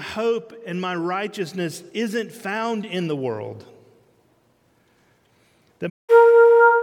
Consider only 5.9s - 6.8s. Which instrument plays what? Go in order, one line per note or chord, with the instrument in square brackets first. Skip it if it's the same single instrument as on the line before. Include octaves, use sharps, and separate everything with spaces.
[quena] A#4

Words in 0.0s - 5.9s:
hope and my righteousness isn't found in the world, that